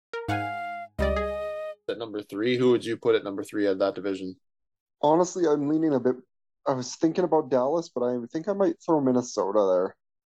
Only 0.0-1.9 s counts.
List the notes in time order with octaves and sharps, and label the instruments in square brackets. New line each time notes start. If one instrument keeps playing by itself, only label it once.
[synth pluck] A#4
[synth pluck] G#2 F#5 G#5 [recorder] F5
[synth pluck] C#2 G3 D5 [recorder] D#5
[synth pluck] G#4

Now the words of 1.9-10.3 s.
at number three. Who would you put at number three of that division? Honestly, I'm leaning a bit I was thinking about Dallas, but I think I might throw Minnesota there.